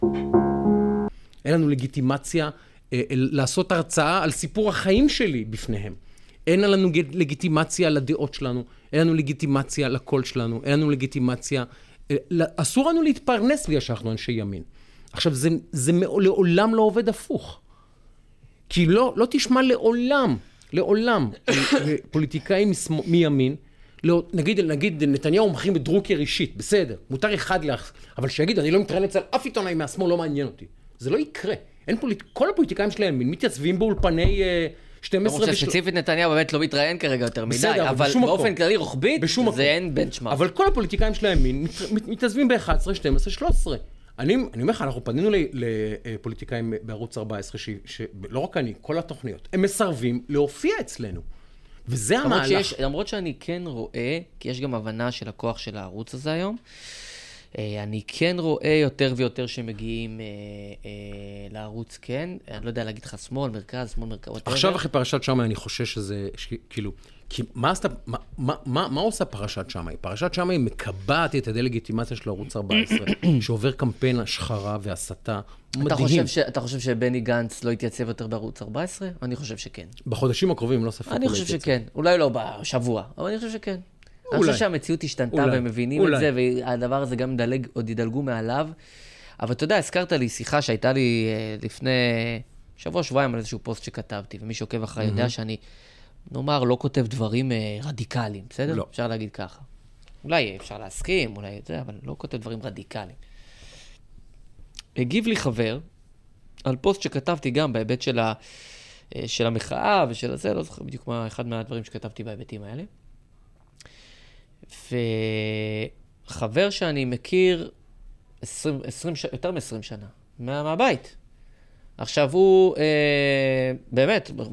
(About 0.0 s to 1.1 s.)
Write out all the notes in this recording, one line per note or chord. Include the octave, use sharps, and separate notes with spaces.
C#2
C#2
G#3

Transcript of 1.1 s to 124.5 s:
אין לנו לגיטימציה אה, לעשות הרצאה על סיפור החיים שלי בפניהם. אין לנו לגיטימציה לדעות שלנו, אין לנו לגיטימציה לקול שלנו, אין לנו לגיטימציה... אה, אסור לנו להתפרנס בגלל שאנחנו אנשי ימין. עכשיו, זה, זה לעולם לא עובד הפוך. כי לא, לא תשמע לעולם, לעולם, פוליטיקאים מימין, לא, נגיד, נגיד נתניהו מכין בדרוקר אישית, בסדר, מותר אחד לך, אבל שיגיד, אני לא מתראיין אצל אף עיתונאי מהשמאל, לא מעניין אותי. זה לא יקרה. אין פוליט... כל הפוליטיקאים של הימין מתייצבים באולפני אה, 12 למרות וש- שספציפית נתניהו באמת לא מתראיין כרגע יותר מדי, בסדר, אבל באופן מקום. כללי רוחבית, בשום מקום. זה אין בנצ'מארק. אבל כל הפוליטיקאים של הימין מת- מת- מתייצבים ב-11, 12, 13. אני, אני אומר לך, אנחנו פנינו לפוליטיקאים בערוץ 14, ש, שלא רק אני, כל התוכניות, הם מסרבים להופיע אצלנו. וזה המהלך. שיש, למרות שאני כן רואה, כי יש גם הבנה של הכוח של הערוץ הזה היום, אה, אני כן רואה יותר ויותר שמגיעים אה, אה, לערוץ כן, אני לא יודע להגיד לך שמאל, מרכז, שמאל, מרכז. עכשיו אחרי פרשת שמאי אני חושש שזה, כאילו, כי מה עשתה, מה, מה, מה, מה עושה פרשת שמאי? פרשת שמאי מקבעת את הדה-לגיטימציה של ערוץ 14, שעובר קמפיין השחרה והסתה אתה. חושב, ש, אתה חושב שבני גנץ לא יתייצב יותר בערוץ 14? אני חושב שכן. בחודשים הקרובים, לא ספק. אני חושב. שכן, אולי לא בשבוע, אבל אני חושב שכן. אני. חושב שהמציאות השתנתה. והם מבינים. את זה, והדבר הזה גם מדלג, עוד ידלגו מעליו. אבל אתה יודע, הזכרת לי שיחה שהייתה לי אה, לפני שבוע, שבועיים על איזשהו פוסט שכתבתי, ומי שעוקב אחריי יודע שאני, נאמר, לא כותב דברים אה, רדיקליים, בסדר? לא. אפשר להגיד ככה. אולי אפשר להסכים, אולי זה, אבל לא כותב דברים רדיקליים. הגיב לי חבר על פוסט שכתבתי גם בהיבט של, ה, אה, של המחאה ושל הזה, לא זוכר בדיוק מה אחד מהדברים שכתבתי בהיבטים האלה. וחבר שאני מכיר 20, 20, ש- יותר מ-20 שנה, מה, מהבית. עכשיו הוא, אה, באמת,